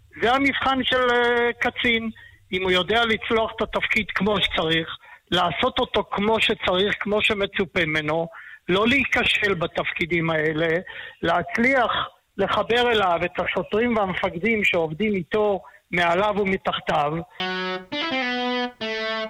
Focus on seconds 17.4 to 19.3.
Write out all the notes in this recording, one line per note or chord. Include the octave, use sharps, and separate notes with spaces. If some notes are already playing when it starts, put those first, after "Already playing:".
Already playing: F#3
D4
E4
C4
B3
A3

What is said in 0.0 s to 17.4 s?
זה המבחן של אה, קצין. אם הוא יודע לצלוח את התפקיד כמו שצריך, לעשות אותו כמו שצריך, כמו שמצופה ממנו, לא להיכשל בתפקידים האלה, להצליח לחבר אליו את השוטרים והמפקדים שעובדים איתו מעליו ומתחתיו,